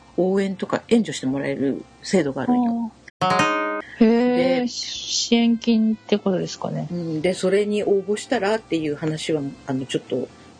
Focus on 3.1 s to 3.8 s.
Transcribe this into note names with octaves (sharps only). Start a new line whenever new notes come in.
F#3
G#3
D#4